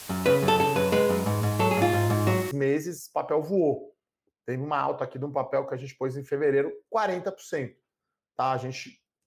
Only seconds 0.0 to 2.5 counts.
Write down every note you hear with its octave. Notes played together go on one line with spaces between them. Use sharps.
F#2
C#3 B4
F#2
A4
C#3 A4
F#2 B4
G#3 B4
F#2
G#2
G#2
F#3 A4
G#4
G#2 F4
G#2
G#2
F#3 F#4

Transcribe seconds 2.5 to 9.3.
meses o papel voou. Teve uma alta aqui de um papel que a gente pôs em fevereiro, 40%. Tá? A gente,